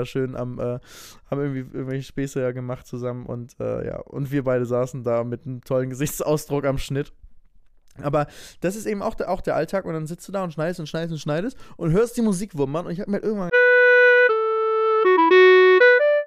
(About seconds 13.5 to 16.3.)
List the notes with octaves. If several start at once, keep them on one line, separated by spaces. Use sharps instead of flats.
B4
A4
F#4
E4
F#4
B4
D5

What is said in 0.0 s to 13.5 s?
schön am, äh, haben irgendwie irgendwelche Späße ja gemacht zusammen. Und äh, ja, und wir beide saßen da mit einem tollen Gesichtsausdruck am Schnitt. Aber das ist eben auch der, auch der Alltag und dann sitzt du da und schneidest und schneidest und schneidest und hörst die Musik wummern und ich habe mir halt irgendwann